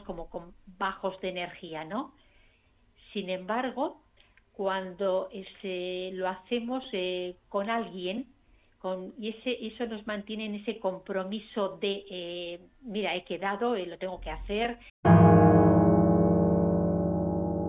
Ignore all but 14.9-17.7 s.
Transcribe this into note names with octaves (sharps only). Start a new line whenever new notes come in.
G#1 E2 F3 G#5